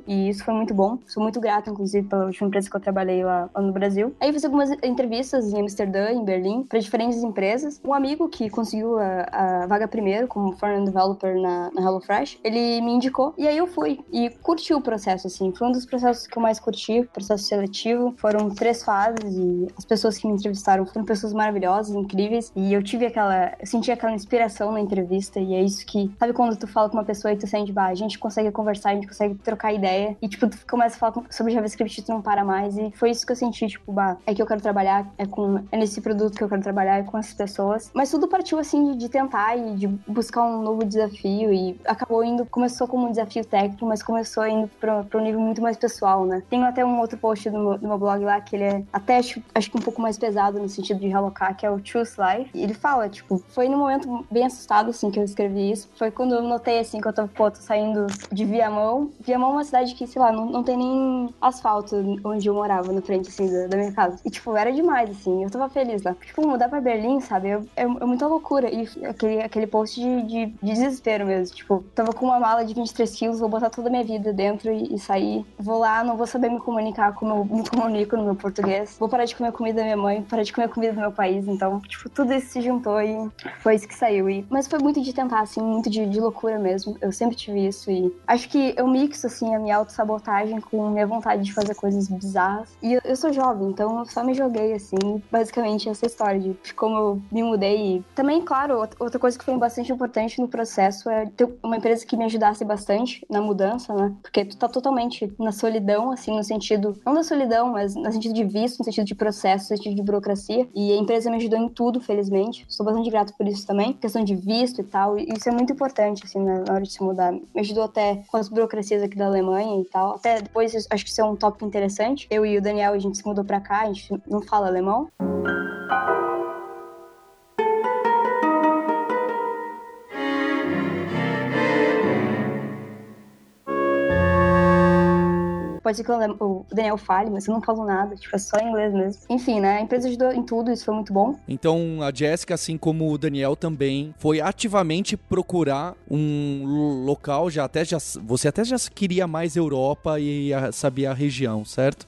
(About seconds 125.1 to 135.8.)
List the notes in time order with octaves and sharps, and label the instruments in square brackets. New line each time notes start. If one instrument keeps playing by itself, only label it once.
[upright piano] F#2 G#3 F4
F6 G6
G5 C6 D#6 F#6
F4 G4 A#4 E5 B5 D#6
[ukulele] A4
B4
A#4
B4
D#4
D#4
A#4
B4
A#4
[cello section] C#4 D#4 F4 G#4
G2 E3 F#3 F4
C3 E3 A#3 A4 D5
A#3 D4 D#4 A4 B4 C5
A2 C#3 G#3 F#4
[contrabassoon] C#2 [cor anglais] C#5
[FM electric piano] B1 F2 A6 [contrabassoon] F3
[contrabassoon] D#2